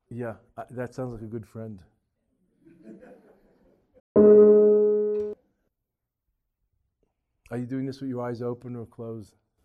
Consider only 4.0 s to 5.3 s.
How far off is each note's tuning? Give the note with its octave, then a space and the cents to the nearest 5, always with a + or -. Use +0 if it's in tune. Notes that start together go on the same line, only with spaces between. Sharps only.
G#3 +20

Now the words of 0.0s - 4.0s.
Yeah, uh, that sounds like a good friend.